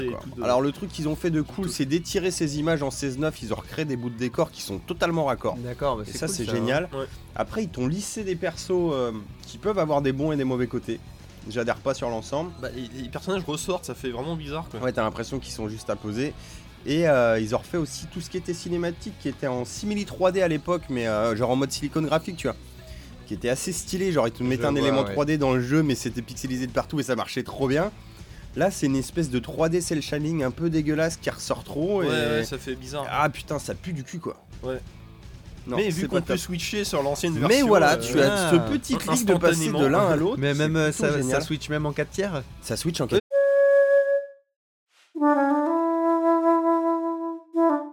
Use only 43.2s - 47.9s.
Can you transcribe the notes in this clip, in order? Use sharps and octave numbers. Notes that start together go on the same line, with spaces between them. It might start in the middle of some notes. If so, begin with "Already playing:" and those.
C#5
E4
D4
C#4
D4
E4
E4
D4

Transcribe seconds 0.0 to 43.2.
Quoi. de- Alors le truc qu'ils ont fait de cool, c'est d'étirer ces images en 16-9. Ils ont recréé des bouts de décor qui sont totalement raccords. D'accord, bah, Et c'est ça cool, c'est hein. génial. Ouais. Après ils t'ont lissé des persos euh, qui peuvent avoir des bons et des mauvais côtés. J'adhère pas sur l'ensemble. Bah, les, les personnages ressortent, ça fait vraiment bizarre quoi. Ouais, t'as l'impression qu'ils sont juste à poser. Et euh, ils ont refait aussi tout ce qui était cinématique, qui était en simili 3D à l'époque, mais euh, genre en mode silicone graphique, tu vois. Qui était assez stylé, genre ils te mettaient un vois, élément ouais. 3D dans le jeu, mais c'était pixelisé de partout et ça marchait trop bien. Là, c'est une espèce de 3D cel shading un peu dégueulasse qui ressort trop. Et... ouais, ça fait bizarre. Ah putain, ça pue du cul quoi. Ouais. Non, mais vu qu'on peut top. switcher sur l'ancienne version. Mais voilà, euh, tu as ah, ce petit clic de passer de l'un à l'autre. Mais même euh, ça, ça switch même en 4 tiers Ça switch en Oui, 4